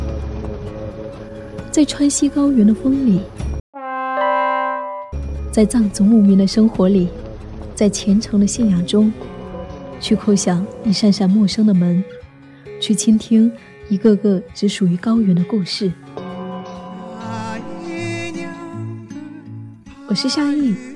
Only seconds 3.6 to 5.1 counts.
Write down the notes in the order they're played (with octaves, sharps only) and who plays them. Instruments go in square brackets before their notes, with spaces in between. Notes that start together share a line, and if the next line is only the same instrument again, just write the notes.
[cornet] C4
[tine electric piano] D5 B5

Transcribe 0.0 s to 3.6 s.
在川西高原的风里，